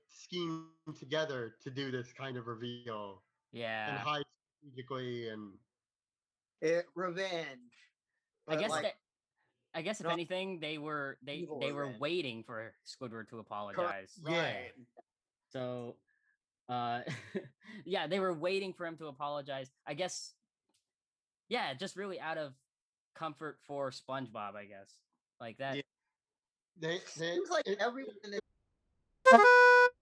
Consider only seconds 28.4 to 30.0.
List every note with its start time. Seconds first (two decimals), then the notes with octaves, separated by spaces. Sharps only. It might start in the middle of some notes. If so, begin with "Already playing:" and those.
29.26 C5
29.32 A#3
29.38 G#4
29.43 B4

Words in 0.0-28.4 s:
scheme together to do this kind of reveal Yeah, and hide strategically and It, revenge. I guess like, that I guess if anything, they were they they were revenge. waiting for Squidward to apologize. Yeah. Right. So uh yeah, they were waiting for him to apologize. I guess yeah, just really out of comfort for SpongeBob, I guess. Like that Yeah. they, they Seems like it, everyone in it